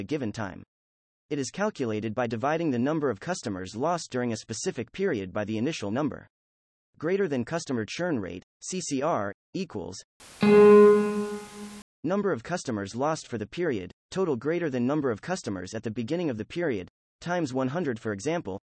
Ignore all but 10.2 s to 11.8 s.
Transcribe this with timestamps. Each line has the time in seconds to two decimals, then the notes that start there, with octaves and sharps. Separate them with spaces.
10.43 G#3